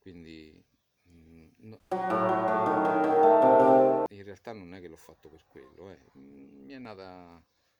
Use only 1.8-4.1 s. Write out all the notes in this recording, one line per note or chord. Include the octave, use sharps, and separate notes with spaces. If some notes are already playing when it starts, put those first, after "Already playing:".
F#3
A2
F#3
A2
D#3
D#3
D#3
A3
C3
C3